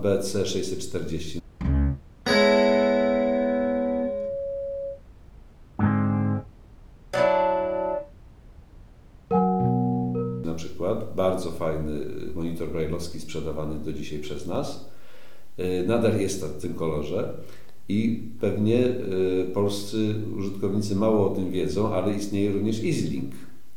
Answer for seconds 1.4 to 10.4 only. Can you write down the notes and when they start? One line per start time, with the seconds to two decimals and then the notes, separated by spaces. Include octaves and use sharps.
1.61 C#2
2.26 G#3 B3 E4 G#4 A4 C#5 A#5
5.79 G#2 D3 G#3 C4
7.13 F#3 D4 E4
9.31 F#3 A#4 F#5 G#5
9.60 B2
10.15 A#4